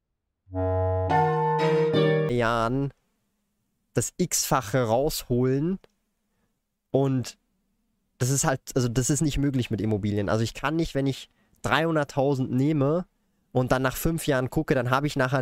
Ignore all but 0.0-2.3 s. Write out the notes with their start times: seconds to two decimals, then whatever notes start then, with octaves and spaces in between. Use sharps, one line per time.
0.48 F#2
1.10 D#3 F4 F#5 A5
1.59 E3 D#4 A#4
1.93 D#3 G3 C#5 D5